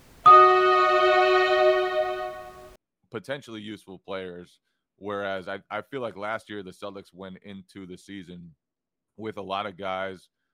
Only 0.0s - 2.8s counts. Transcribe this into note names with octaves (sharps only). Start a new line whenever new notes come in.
F#4 D#5 D#6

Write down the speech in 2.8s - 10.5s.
potentially useful players. Whereas I, I feel like last year the Celtics went into the season with a lot of guys